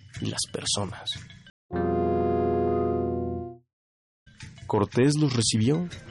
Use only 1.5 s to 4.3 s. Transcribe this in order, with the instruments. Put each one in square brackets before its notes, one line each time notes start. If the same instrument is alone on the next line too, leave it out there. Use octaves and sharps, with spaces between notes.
[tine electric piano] F2 G3 [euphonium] B2 [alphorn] F4 [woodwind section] G#4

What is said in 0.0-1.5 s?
y las personas.